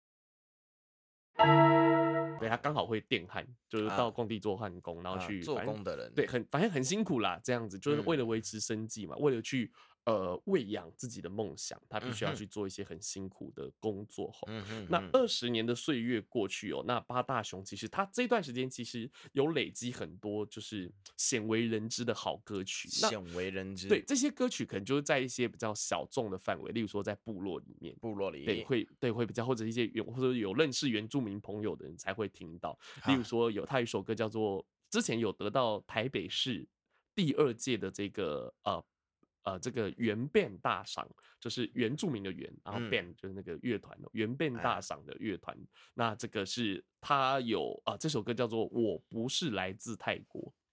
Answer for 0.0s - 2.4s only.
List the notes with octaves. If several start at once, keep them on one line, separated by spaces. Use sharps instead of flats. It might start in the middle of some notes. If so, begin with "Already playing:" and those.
D3 E4 A#4 E5 A5 A#5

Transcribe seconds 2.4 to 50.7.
对，他刚好会电焊，就是到工地做焊工，然后去做工的人，对，很反正很辛苦啦。这样子就是为了维持生计嘛，为了去。呃，喂养自己的梦想，他必须要去做一些很辛苦的工作。吼，那二十年的岁月过去哦，那八大雄其实他这段时间其实有累积很多就是鲜为人知的好歌曲。鲜为人知，对这些歌曲可能就是在一些比较小众的范围，例如说在部落里面，部落里面对会对会比较或者一些有或者有认识原住民朋友的人才会听到。例如说有他一首歌叫做之前有得到台北市第二届的这个呃。呃，这个原 band 大赏就是原住民的原，然后 band 就是那个乐团的原 band 大赏的乐团。那这个是他有啊，这首歌叫做《我不是来自泰国》